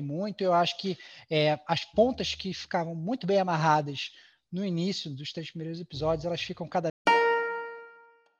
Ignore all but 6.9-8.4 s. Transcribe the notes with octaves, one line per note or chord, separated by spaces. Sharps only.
A#4